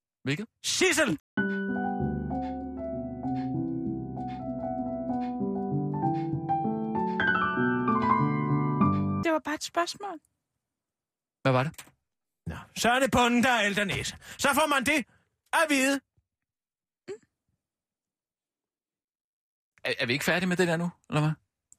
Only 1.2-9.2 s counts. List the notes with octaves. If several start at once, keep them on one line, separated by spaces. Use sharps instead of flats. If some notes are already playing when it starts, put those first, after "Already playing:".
G3 F#6
B3
F#5
G5
D2
C4 F#5
C4
E5
B2
C3 F#5
E3
C2
B3 F#5
E5
B3
E5
F#5
B3
E5
B3 F#5
G3
F#5
D3
A5
E3 G5
E3
G5
A3
F#3 A5
G6
F#3 F#6
E6
D6
B2
A3 D6
C6
B5
C6
D3
D3
G2 D6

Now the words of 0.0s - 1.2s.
Hvilket? Sissel!